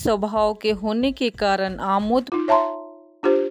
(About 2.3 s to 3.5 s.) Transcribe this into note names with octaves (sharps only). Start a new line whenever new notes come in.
D#4 F4
C#5 E5 A5 A#5 C6
D4 F4 G4 C5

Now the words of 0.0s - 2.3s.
स्वभाव के होने के कारण आमोद